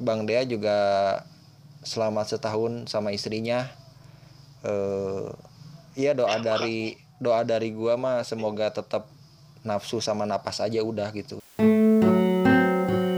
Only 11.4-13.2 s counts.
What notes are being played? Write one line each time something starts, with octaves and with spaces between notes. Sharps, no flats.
A3
F#3
C4
F#3